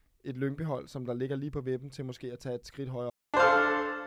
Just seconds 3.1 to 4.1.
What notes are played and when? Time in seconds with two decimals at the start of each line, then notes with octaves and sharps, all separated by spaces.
3.34 D4
3.37 C5
3.40 F5
3.42 A4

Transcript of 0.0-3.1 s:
et Lyngby-hold, som der ligger lige på vippen til måske at tage et skridt højere